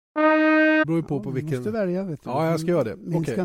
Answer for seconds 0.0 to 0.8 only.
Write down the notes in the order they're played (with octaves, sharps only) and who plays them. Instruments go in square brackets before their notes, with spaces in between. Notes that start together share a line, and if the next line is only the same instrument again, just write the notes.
[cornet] D#4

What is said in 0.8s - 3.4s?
beror ju på ja, på vilken... Du måste välja. Vet du. Ja, jag ska göra det. Minska okay.